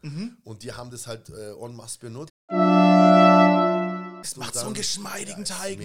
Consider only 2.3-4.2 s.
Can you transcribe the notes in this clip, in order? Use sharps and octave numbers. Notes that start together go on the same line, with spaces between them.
F#3 D4 F4 E5